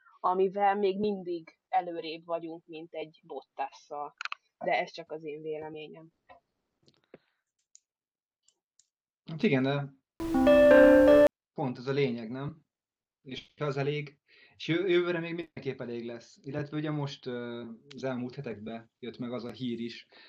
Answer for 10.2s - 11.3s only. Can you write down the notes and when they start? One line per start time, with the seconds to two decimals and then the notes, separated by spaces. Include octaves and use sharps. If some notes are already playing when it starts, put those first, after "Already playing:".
Already playing: E4
10.34 C4
10.47 D5
10.71 D4 C5
11.08 A4 D5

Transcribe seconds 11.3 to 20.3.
pont ez a lényeg, nem? És az elég, és jövőre még mindenképp elég lesz. Illetve ugye most az elmúlt hetekben jött meg az a hír is,